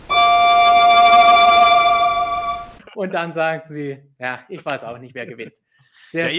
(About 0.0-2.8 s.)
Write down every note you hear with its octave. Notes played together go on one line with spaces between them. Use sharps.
F5 D6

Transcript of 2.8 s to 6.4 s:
und dann sagen sie, ja, ich weiß auch nicht, wer gewinnt. Sehr ja, schön.